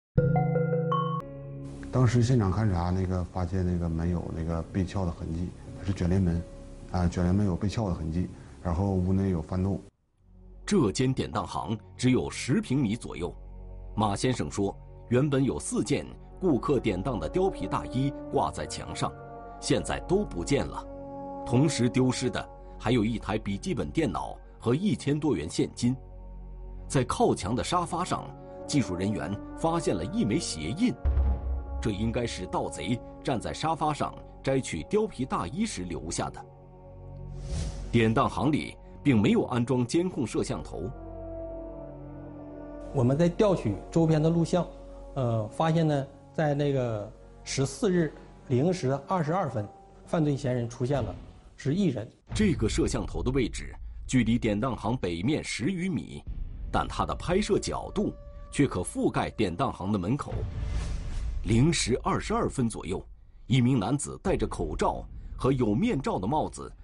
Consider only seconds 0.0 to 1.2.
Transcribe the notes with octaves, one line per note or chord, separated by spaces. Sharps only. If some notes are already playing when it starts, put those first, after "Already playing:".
C#3 E3 B4
F#5
B4
B4
C#6